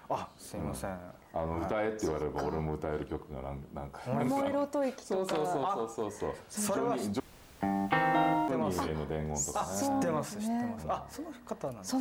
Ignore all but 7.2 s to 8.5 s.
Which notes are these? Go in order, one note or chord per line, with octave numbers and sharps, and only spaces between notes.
G2
D#3 E3 C4
D#4 F5 A#5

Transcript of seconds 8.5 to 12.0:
ジョニージョニーへの伝言とかあね知ってます知ってます。あその方なんですか？